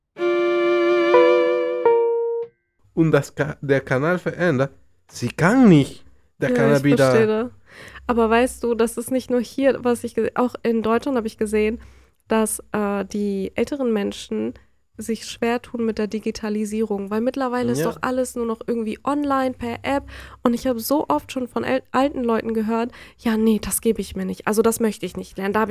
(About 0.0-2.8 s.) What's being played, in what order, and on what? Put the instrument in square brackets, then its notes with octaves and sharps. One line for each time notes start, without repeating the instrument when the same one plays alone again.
[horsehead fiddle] F4 D5
[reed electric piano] B4
A#4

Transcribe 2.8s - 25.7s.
und das, der Kanal verändert, sie kann nicht der ja, Kanal verstehe wieder... das. Aber weißt du, das ist nicht nur hier, was ich auch in Deutschland habe ich gesehen, dass äh, die älteren Menschen sich schwer tun mit der Digitalisierung, weil mittlerweile ist Ja. doch alles nur noch irgendwie online per App und ich habe so oft schon von alten Leuten gehört, ja, nee, das gebe ich mir nicht. Also das möchte ich nicht lernen, da habe